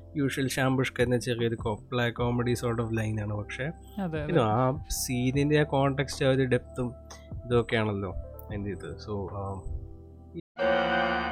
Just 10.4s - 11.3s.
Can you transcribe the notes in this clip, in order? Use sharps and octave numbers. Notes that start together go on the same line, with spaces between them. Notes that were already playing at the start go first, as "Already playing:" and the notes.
D2 E3 F3 A#3 C#5 F#5 G5 G6